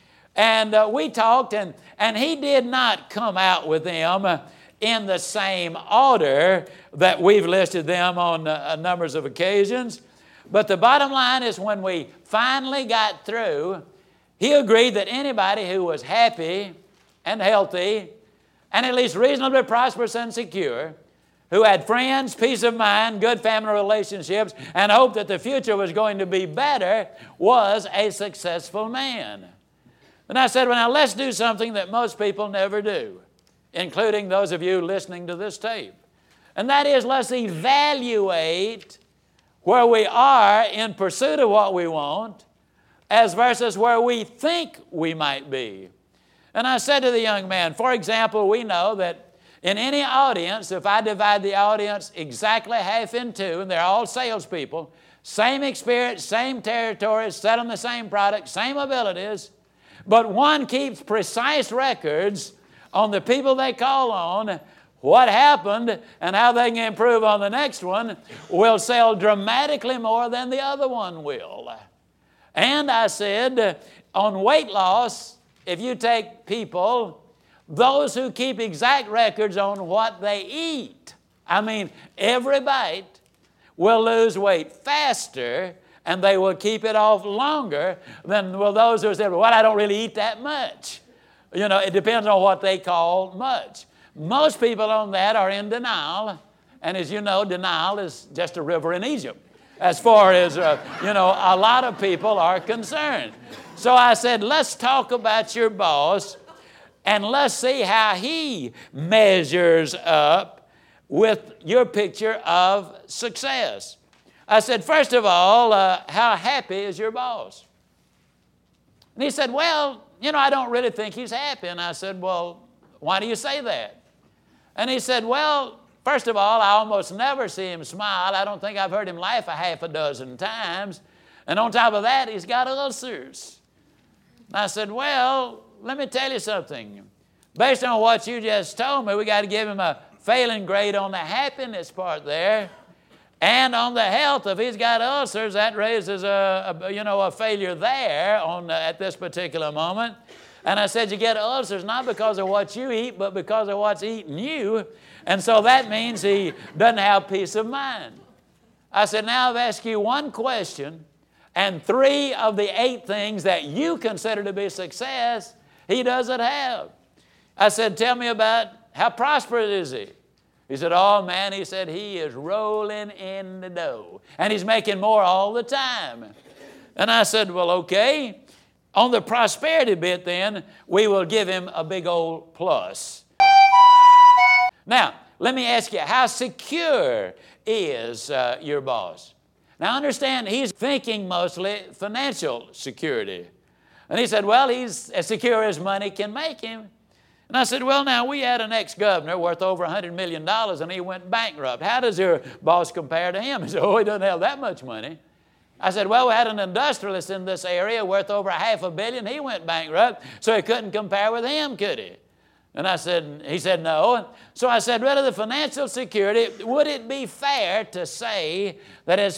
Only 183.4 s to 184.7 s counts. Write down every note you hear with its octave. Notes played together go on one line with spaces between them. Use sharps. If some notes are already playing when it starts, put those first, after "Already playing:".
Already playing: G5
B5
F#5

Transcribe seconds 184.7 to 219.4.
Now, let me ask you, how secure is uh, your boss? Now, understand, he's thinking mostly financial security. And he said, Well, he's as secure as money can make him. And I said, Well, now, we had an ex governor worth over $100 million and he went bankrupt. How does your boss compare to him? He said, Oh, he doesn't have that much money. I said, Well, we had an industrialist in this area worth over half a billion. He went bankrupt, so he couldn't compare with him, could he? And I said, He said, No. So I said, Rather the financial security, would it be fair to say that as